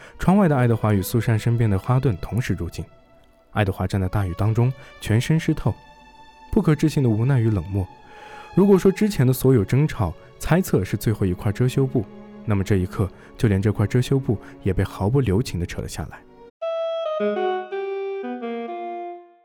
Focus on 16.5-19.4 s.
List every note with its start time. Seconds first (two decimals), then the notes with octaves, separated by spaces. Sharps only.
16.62 E5
17.06 D#5
17.20 G#3
17.36 F#4
17.72 G4
18.23 B3
18.42 A#3
18.68 F4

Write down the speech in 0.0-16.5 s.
窗外的爱德华与苏珊身边的哈顿同时入镜。爱德华站在大雨当中，全身湿透，不可置信的无奈与冷漠。如果说之前的所有争吵、猜测是最后一块遮羞布，那么这一刻，就连这块遮羞布也被毫不留情地扯了下来。